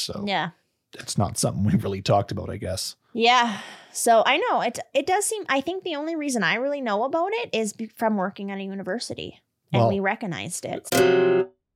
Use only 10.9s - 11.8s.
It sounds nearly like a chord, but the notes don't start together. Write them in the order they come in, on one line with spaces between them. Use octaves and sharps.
F3 C3 F#3